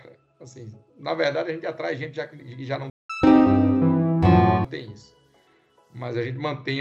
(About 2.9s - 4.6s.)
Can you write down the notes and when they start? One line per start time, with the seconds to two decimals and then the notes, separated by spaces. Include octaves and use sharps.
3.09 E6
3.23 C4 D#4 G4
3.46 G2
3.82 E3
4.22 F#2 A2 F3